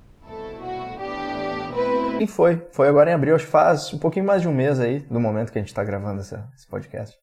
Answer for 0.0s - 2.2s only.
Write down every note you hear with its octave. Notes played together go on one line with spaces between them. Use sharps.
C2 B2 A3 E4 A4
F#4
A2 E3 B3 D4 G4
B2 A3 C4 E4 B4